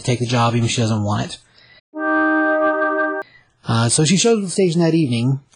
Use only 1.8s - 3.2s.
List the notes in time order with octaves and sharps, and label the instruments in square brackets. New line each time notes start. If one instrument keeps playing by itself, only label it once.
[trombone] D#4 [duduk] G4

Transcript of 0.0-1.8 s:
take the job, even if she doesn't want it.